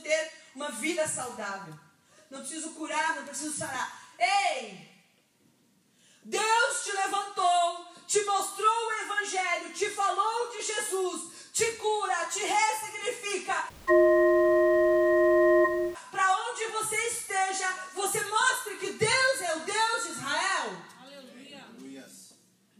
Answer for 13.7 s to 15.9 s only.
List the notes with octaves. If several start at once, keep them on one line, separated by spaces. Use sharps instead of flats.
F4 D#5